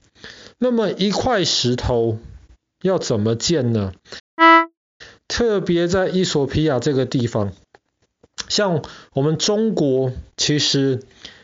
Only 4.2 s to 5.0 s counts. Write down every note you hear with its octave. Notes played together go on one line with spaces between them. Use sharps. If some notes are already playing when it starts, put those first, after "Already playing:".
E4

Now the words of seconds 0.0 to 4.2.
那么一块石头要怎么建呢？